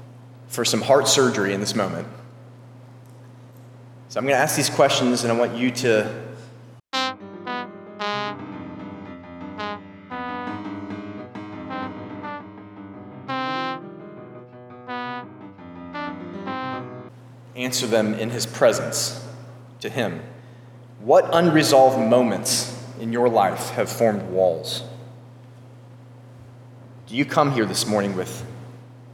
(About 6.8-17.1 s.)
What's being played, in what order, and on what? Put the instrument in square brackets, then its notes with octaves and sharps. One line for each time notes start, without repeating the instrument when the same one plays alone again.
[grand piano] G2 [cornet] C4
[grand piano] G#2
G3
F3
[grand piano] G#3 [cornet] B3
[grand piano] G3
G3
G#3
[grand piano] G3 [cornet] G#3
[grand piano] C3
G2
G#2
G2
F2
G2
F2
F2
G2
[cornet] G#3
[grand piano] F2 [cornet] B3
[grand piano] G2
G#2
G2
G#2
B2
G#2
F2
[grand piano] G2 [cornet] C4
[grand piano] G#2
B2
G2
[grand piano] G2 [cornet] D4
[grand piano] G#2
G#2
G2
B2
C3
[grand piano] C3 [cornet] C4
[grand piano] D3
D#3
F3
G3
G#3
B2
B2
B2
B2
[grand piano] B2 [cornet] B3
[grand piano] C3
G#2
G2
F2
F2
[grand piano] F2 [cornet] D4
[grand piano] G2
F3
G3
[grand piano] G#2 [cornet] C4
[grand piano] C3
B2